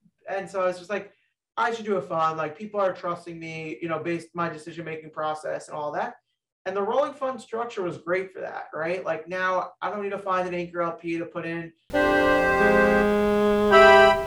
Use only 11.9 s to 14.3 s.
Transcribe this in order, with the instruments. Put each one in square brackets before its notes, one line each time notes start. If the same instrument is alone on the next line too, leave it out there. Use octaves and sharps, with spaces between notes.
[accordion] F2 G4 C5 [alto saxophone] D4
[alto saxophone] G#3
[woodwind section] G4 E5 [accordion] G5 B5